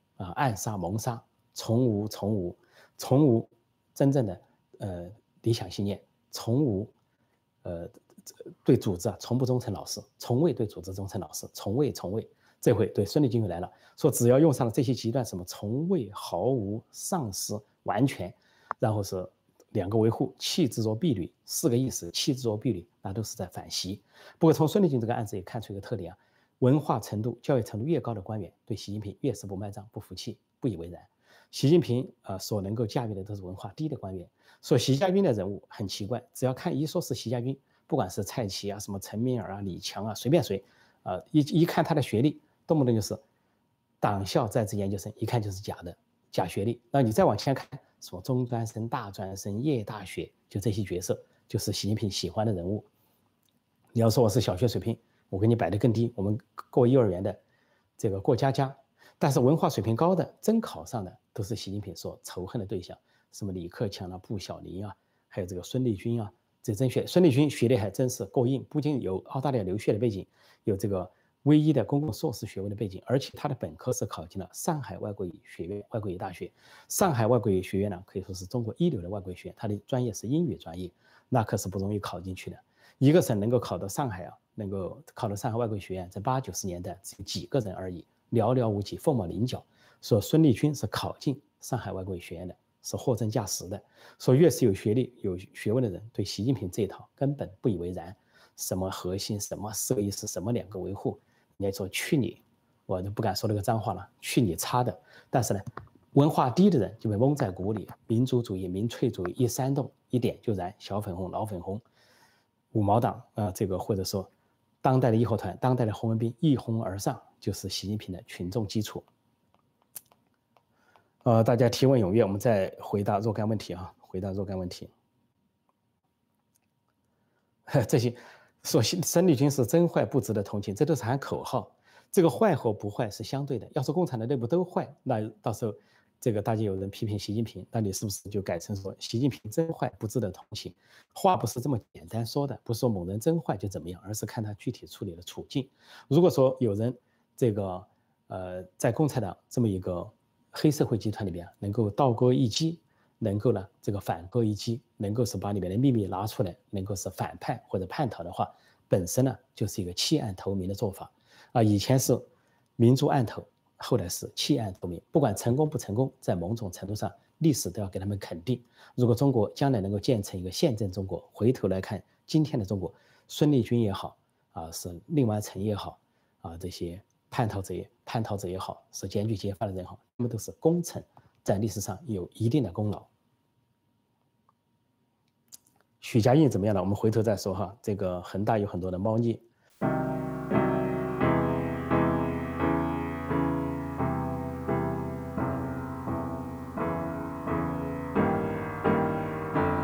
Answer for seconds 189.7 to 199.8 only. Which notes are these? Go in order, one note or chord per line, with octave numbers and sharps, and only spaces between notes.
C2 C3 D#3 F#3
C2 C3 D#3 F#3
E2 C3 E3 G#3
E2 C3 E3 G#3
E2 C#3 E3
E2 C#3 E3
E2 C3 E3 G3
E2 C3 E3 G3
F#1 E2 C3
F#1 E2 C3
F#1 E2 C#3 E3
F#1 E2 C#3 E3
A1 G2 D#3 G3 A#3
A1 G2 D#3 G3 A#3
G1 F2 D3